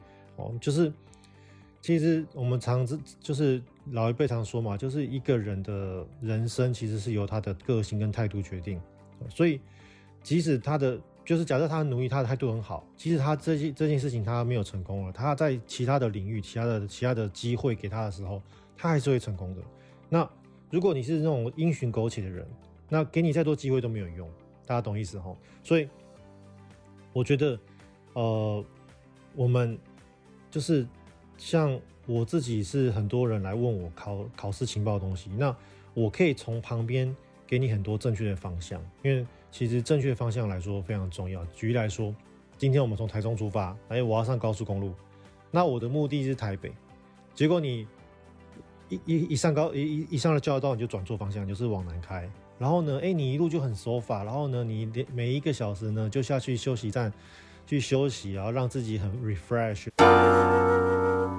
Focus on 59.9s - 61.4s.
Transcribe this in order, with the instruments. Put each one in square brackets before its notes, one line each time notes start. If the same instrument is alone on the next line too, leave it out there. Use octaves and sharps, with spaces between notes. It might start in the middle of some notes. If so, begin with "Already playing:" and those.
[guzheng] F#2 [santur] B3 A4 [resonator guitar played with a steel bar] D4 F4 D5 [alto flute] A#4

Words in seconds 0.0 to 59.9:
哦，就是其实我们常知就是老一辈常说嘛，就是一个人的人生其实是由他的个性跟态度决定，所以即使他的就是假设他努力，他的态度很好，即使他这件这件事情他没有成功了，他在其他的领域、其他的其他的机会给他的时候，他还是会成功的。那如果你是那种因循苟且的人，那给你再多机会都没有用。大家懂意思哈，所以我觉得，呃，我们就是像我自己是很多人来问我考考试情报的东西，那我可以从旁边给你很多正确的方向，因为其实正确方向来说非常重要。举例来说，今天我们从台中出发，哎，我要上高速公路，那我的目的是台北，结果你一一一上高一一上了交流道，你就转错方向，就是往南开。然后呢，哎，你一路就很守法。然后呢，你每一个小时呢，就下去休息站 去休息，然后让自己很 refresh。